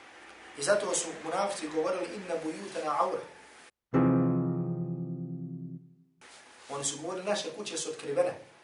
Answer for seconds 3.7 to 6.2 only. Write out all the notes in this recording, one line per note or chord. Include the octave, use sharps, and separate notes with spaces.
C3 E3 F3 C4 D#4 G#4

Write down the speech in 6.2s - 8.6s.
Oni su govorili naše kuće su otkrivene.